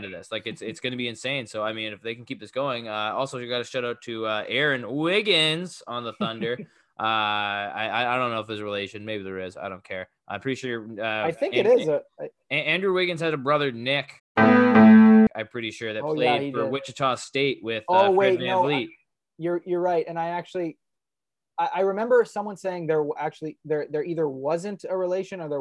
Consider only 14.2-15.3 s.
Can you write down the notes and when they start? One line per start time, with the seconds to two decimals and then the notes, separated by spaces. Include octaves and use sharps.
14.37 A2 B3
14.75 A2 A3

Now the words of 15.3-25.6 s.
I'm pretty sure that oh, played yeah, for did. Wichita State with. Oh uh, wait, no, I, you're you're right, and I actually I, I remember someone saying there actually there there either wasn't a relation or there